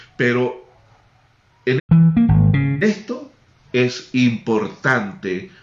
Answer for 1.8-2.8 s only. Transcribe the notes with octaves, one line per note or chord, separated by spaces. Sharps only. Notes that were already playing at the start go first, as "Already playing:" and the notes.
E3
A#3
G#1
C#3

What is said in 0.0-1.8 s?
Pero en